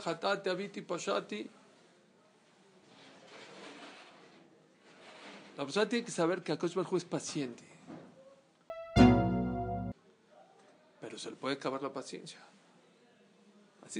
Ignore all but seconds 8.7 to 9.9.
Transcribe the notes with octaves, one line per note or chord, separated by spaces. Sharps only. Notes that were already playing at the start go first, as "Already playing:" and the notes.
Already playing: E5
B1 A2 F#3 B3 F5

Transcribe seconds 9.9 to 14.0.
Pero se le puede acabar la paciencia. Así